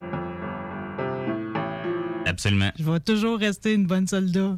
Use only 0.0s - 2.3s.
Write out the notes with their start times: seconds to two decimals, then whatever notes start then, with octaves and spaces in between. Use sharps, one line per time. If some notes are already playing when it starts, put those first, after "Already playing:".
Already playing: G1 F2
0.13 F2
0.42 G1
0.70 G1
0.98 C3
1.27 A2
1.55 A1
1.84 F3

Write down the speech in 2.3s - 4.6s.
Absolument. Je vais toujours rester une bonne soldat.